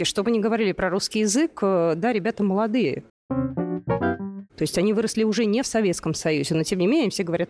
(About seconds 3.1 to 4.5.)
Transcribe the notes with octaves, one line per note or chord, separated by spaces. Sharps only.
D#2 C3 C4 C#4
F3 D4 F#4
C2 A#2 F3 A#4 C#5 G#5
F#2 B3 E4 G4 F5 G6
G3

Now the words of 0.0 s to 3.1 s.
Чтобы не говорили про русский язык, э, да, ребята молодые.